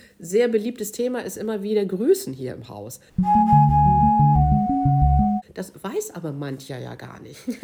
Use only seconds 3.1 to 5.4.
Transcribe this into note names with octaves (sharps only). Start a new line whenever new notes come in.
F#3
G#5
A3
G#5
D3
D2 G#5
F#3
A3
D3
C#2 F#5
G#3
C#4
C#3
C#2
G#3